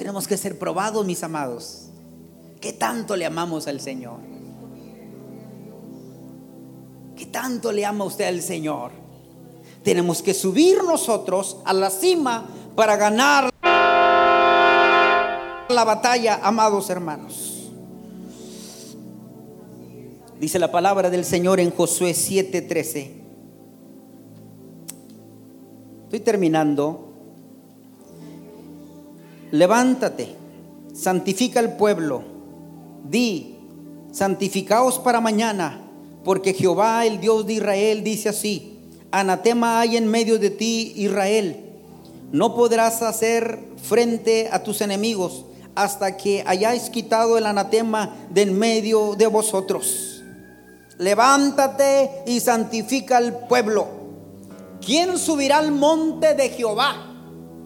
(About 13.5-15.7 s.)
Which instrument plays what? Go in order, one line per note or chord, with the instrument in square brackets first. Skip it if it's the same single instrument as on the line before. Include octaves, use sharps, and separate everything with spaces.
[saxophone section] C3 G#3 F4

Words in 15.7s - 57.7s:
la batalla, amados hermanos. Dice la palabra del Señor en Josué 7:13. Estoy terminando. Levántate, santifica el pueblo. Di, santificaos para mañana, porque Jehová, el Dios de Israel, dice así: Anatema hay en medio de ti, Israel no podrás hacer frente a tus enemigos hasta que hayáis quitado el anatema de en medio de vosotros. Levántate y santifica al pueblo. ¿Quién subirá al monte de Jehová?